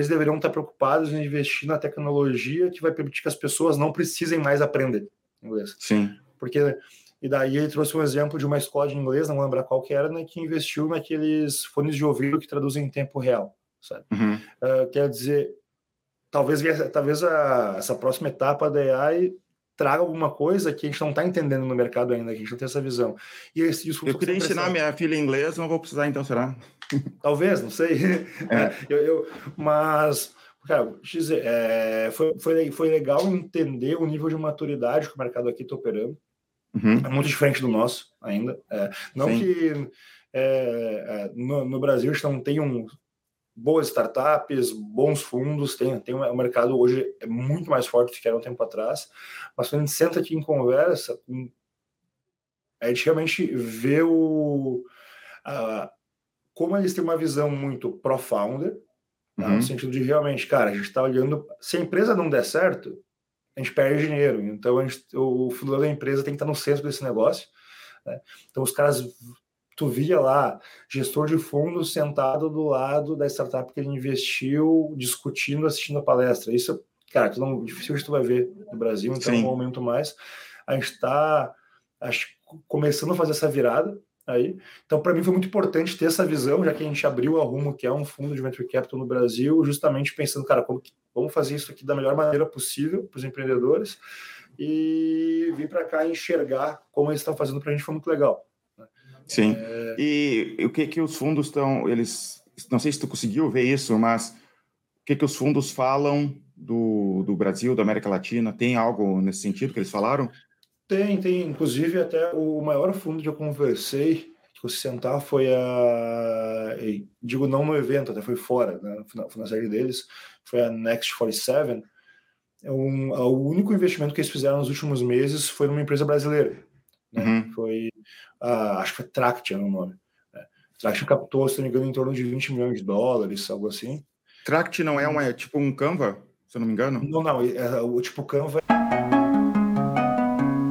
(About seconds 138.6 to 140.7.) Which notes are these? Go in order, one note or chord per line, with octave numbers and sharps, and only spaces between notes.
A#3 E5 G#5
B2 D#5 F#5
C#4 E5 G#5
G#3
G#3
C#3
B3 D#5 F#5
B3
C#3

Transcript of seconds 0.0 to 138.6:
eles deveriam estar preocupados em investir na tecnologia que vai permitir que as pessoas não precisem mais aprender inglês. Sim. Porque e daí ele trouxe um exemplo de uma escola de inglês, não vou lembrar qual que era, né, que investiu naqueles fones de ouvido que traduzem em tempo real, sabe? Uhum. Uh, quer dizer, talvez, talvez a, essa próxima etapa da AI traga alguma coisa que a gente não está entendendo no mercado ainda, que a gente não tem essa visão. E esse Eu queria ensinar minha filha inglês, não vou precisar então, será? Talvez, não sei. É. eu, eu, mas, cara, dizer, é, foi, foi, foi legal entender o nível de maturidade que o mercado aqui está operando. Uhum. É muito diferente do nosso ainda. É, não Sim. que é, é, no, no, Brasil a gente não tem um boas startups, bons fundos, tem, tem um, o mercado hoje é muito mais forte do que era um tempo atrás, mas quando a gente senta aqui em conversa, a gente realmente vê o, a, como eles têm uma visão muito pro-founder, tá? uhum. no sentido de realmente, cara, a gente está olhando, se a empresa não der certo, a gente perde dinheiro, então gente, o fundador da empresa tem que estar no centro desse negócio, né? então os caras tu via lá gestor de fundos sentado do lado da startup que ele investiu, discutindo, assistindo a palestra. Isso, cara, tu não, dificilmente tu vai ver no Brasil, então Sim. é um momento mais. A gente está começando a fazer essa virada aí. Então, para mim foi muito importante ter essa visão, já que a gente abriu a Rumo, que é um fundo de venture capital no Brasil, justamente pensando, cara, como que, vamos fazer isso aqui da melhor maneira possível para os empreendedores e vir para cá enxergar como eles estão fazendo para a gente foi muito legal. Sim. É... E, e o que que os fundos estão, eles, não sei se tu conseguiu ver isso, mas o que que os fundos falam do, do Brasil, da América Latina? Tem algo nesse sentido que eles falaram? Tem, tem. Inclusive, até o maior fundo que eu conversei, que eu sentar, foi a. Digo, não no evento, até foi fora, né, na série deles, foi a Next 47. É um, o único investimento que eles fizeram nos últimos meses foi numa empresa brasileira. Né? Uhum. Foi ah, acho que foi Traction o nome. Né? Traction captou, se não me engano, em torno de 20 milhões de dólares, algo assim. Tract não é, uma, é tipo um Canva, se eu não me engano? Não, não, é, o tipo Canva